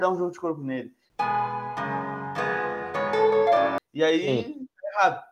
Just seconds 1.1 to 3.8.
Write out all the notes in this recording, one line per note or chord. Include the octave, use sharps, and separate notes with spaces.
B2 G#3 B3 G#5
F#2 C#3 G#3
F2 F3 G#3 B3
G#2 G#3 B3 C#5
A4
C#5
F5
A2 F#3 C#4 D5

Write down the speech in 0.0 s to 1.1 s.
dar um jogo de corpo nele.